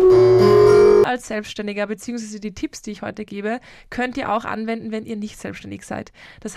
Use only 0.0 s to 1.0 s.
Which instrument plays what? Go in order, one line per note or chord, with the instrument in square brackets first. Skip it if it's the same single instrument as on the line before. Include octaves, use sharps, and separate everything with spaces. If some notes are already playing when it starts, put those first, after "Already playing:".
Already playing: [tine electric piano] F#4
[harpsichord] A#2
G#3
A#4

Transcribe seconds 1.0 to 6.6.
als Selbstständiger, beziehungsweise die Tipps, die ich heute gebe, könnt ihr auch anwenden, wenn ihr nicht selbstständig seid. Das